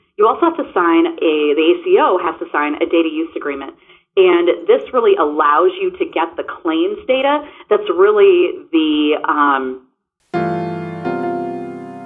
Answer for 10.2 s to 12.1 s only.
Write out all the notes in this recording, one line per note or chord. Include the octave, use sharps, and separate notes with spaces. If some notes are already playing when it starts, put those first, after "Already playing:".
G2 E3 A3 F4
C3 G3 B3 F4
F4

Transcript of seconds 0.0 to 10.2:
You also have to sign a, the ACO has to sign a data use agreement. And this really allows you to get the claims data that's really the, um,